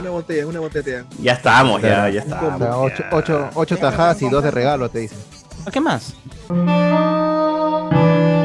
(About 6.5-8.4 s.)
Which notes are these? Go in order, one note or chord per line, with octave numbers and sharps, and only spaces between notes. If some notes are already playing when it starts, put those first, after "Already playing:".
Already playing: F3
D4
D#4
E3 D4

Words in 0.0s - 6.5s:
Una botella, una botella. te dan. Ya estamos, ya, Claro. ya estamos. ya. ocho, ocho tajadas y dos de regalo, te dicen. ¿Qué más?